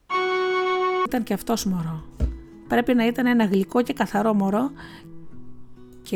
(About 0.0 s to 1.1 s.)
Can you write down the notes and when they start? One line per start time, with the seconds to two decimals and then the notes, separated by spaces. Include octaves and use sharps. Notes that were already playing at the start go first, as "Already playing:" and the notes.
0.11 F#4 C#6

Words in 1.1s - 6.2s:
ήταν και αυτός μωρό. Πρέπει να ήταν ένα γλυκό και καθαρό μωρό και